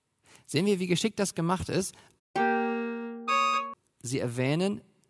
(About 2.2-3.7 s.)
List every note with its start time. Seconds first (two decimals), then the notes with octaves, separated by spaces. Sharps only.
2.36 A#3 G4
3.28 C#5 D#6